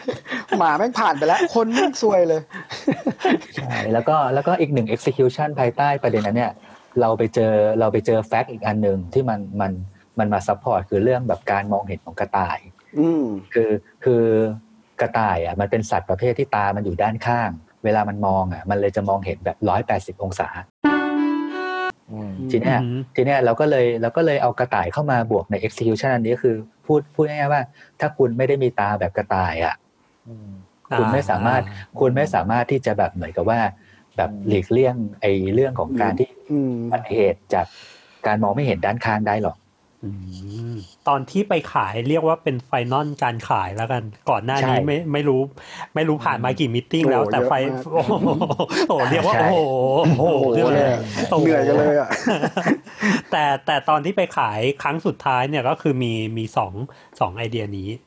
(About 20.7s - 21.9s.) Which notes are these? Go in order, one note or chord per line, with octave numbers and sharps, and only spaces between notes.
D4 F#4
E4
F#4